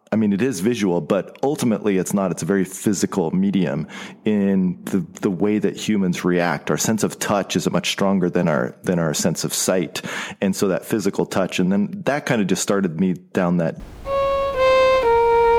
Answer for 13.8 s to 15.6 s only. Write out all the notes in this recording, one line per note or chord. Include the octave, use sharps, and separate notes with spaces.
C#5
C5
A#4